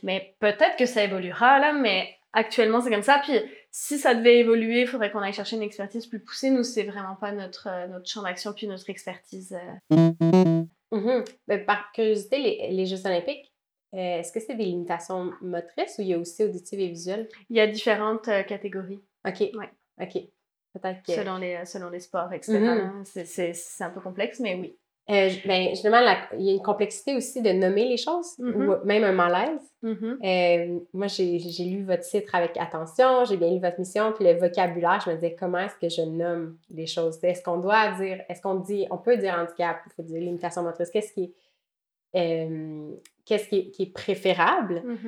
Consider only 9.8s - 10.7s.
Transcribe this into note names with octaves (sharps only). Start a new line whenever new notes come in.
D#3
E3
E3
F#3
E3